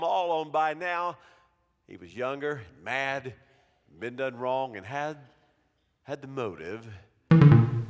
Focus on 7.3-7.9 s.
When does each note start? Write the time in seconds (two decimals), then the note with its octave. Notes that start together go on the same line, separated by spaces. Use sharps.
7.31 E3
7.41 D3
7.51 A#2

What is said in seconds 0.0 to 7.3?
all on by now. He was younger, mad, been done wrong, and had, had the motive